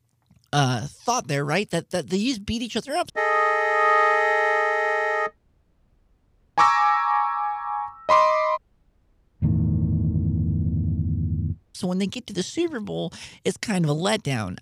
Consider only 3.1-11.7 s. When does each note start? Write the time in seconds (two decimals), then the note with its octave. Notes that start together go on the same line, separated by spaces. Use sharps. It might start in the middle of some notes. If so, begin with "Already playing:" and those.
3.16 G#4 A4 D#5
6.58 G#5 A#5 C#6 D6 E6 A#6
8.09 D#5 B5 C6 D6
9.42 G1 E2 A2 D#3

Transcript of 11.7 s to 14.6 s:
So when they get to the Super Bowl, it's kind of a letdown.